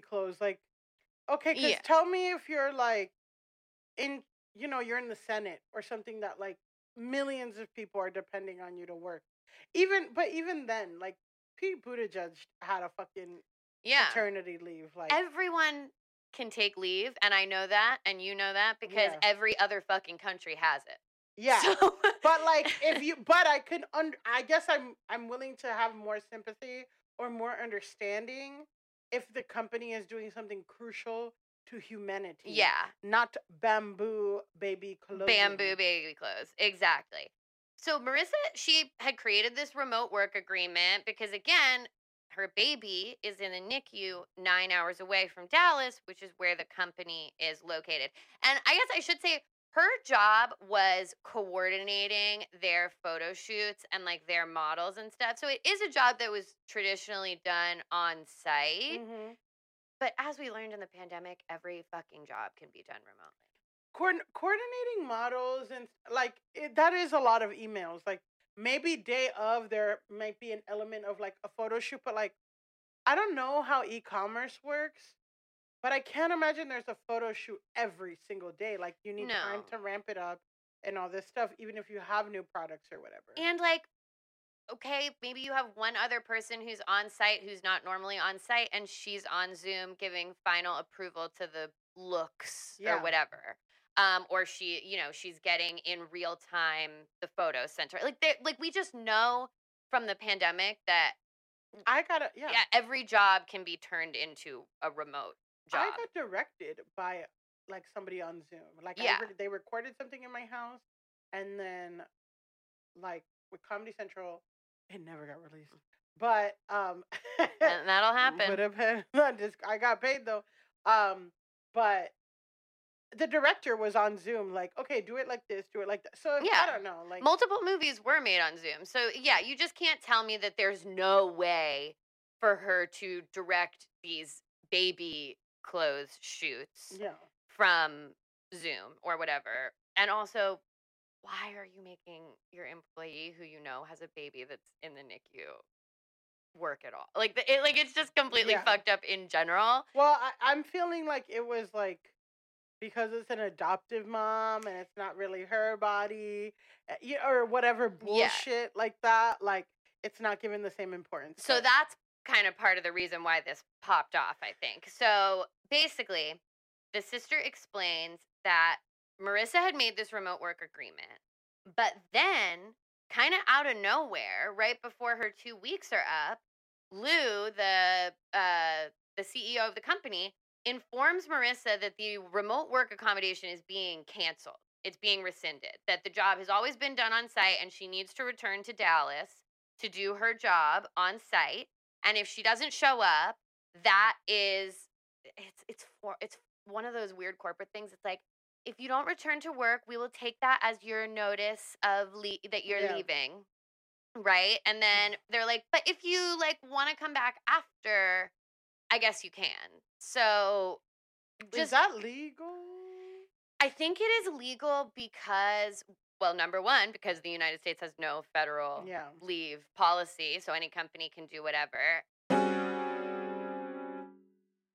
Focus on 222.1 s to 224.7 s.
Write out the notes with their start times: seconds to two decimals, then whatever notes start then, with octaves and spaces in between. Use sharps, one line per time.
222.30 G3 C4 C#4 F#4 G#4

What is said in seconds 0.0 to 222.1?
clothes. Like, okay, because Yeah. tell me if you're like in, you know, you're in the Senate or something that like millions of people are depending on you to work. Even, but even then, like Pete Buttigieg had a fucking yeah maternity leave. Like, everyone can take leave and i know that and you know that because Yeah. every other fucking country has it yeah. So- but like if you but i could un- i guess i'm i'm willing to have more sympathy or more understanding if the company is doing something crucial to humanity yeah not bamboo baby clothes. bamboo baby clothes exactly so marissa she had created this remote work agreement because again her baby is in the nicu nine hours away from dallas which is where the company is located. And i guess i should say her job was coordinating their photo shoots and like their models and stuff. So it is a job that was traditionally done on site. Mhm. but as we learned in the pandemic every fucking job can be done remotely Coordin- coordinating models and like it, that is a lot of emails like maybe day of there might be an element of like a photo shoot but like i don't know how e-commerce works but i can't imagine there's a photo shoot every single day like you need time to ramp it up and all this stuff even if you have new products or whatever And like, okay, maybe you have one other person who's on site who's not normally on site and she's on Zoom giving final approval to the looks Yeah. or whatever. Um, or she, you know, she's getting in real time the photos sent to her. Like, they- like we just know from the pandemic that i gotta yeah, yeah. every job can be turned into a remote job. i got directed by like somebody on zoom like Yeah. re- they recorded something in my house and then like with comedy central it never got released but um and that'll happen. Would have been. I got paid though. Um, but the director was on Zoom, like, okay, do it like this, do it like that. So Yeah. I don't know, like, Multiple movies were made on Zoom. So yeah, you just can't tell me that there's no way for her to direct these baby clothes shoots yeah, from Zoom or whatever. And also, why are you making your employee who you know has a baby that's in the NICU work at all? Like the, it, like it's just completely Yeah. fucked up in general. Well, I, I'm feeling like it was like because it's an adoptive mom and it's not really her body, uh, or whatever Yeah. bullshit like that. Like it's not given the same importance. So that's kind of part of the reason why this popped off, I think. So basically, the sister explains that Marissa had made this remote work agreement, but then, kind of out of nowhere, right before her two weeks are up, Liu, the uh, the CEO of the company, informs Marissa that the remote work accommodation is being canceled. It's being rescinded. That the job has always been done on site, and she needs to return to Dallas to do her job on site. And if she doesn't show up, that is it's it's for it's one of those weird corporate things. It's like if you don't return to work, we will take that as your notice of le- that you're Yeah. leaving. Right? And mm-hmm. then they're like, "But if you like want to come back after, I guess you can." So is that legal? I think it is legal because well, number 1, because the United States has no federal Yeah. leave policy, so any company can do whatever.